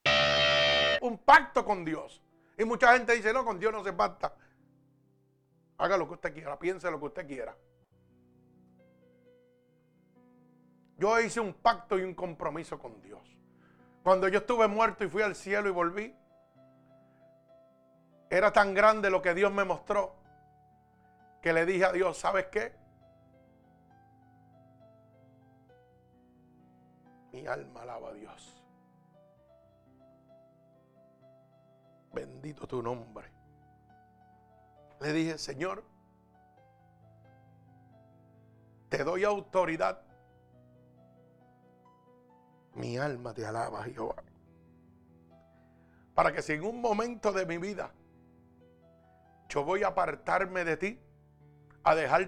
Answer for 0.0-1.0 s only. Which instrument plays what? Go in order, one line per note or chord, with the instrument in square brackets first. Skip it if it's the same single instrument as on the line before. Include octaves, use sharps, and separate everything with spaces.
[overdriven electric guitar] D5 E5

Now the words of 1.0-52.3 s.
un pacto con Dios. Y mucha gente dice, no, con Dios no se pacta. Haga lo que usted quiera, piense lo que usted quiera. Yo hice un pacto y un compromiso con Dios. Cuando yo estuve muerto y fui al cielo y volví, era tan grande lo que Dios me mostró que le dije a Dios, ¿sabes qué? Mi alma alaba a Dios. Bendito tu nombre. Le dije, Señor, te doy autoridad. Mi alma te alaba, Jehová. Para que si en un momento de mi vida yo voy a apartarme de ti, a dejar